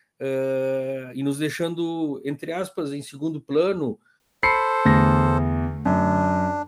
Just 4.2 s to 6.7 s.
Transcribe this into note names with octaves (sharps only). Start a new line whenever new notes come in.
A4 C5 B5 C7 C#7
E2 D3 A3 A#6
F#2 D4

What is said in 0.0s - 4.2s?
uh, e nos deixando, entre aspas, em segundo plano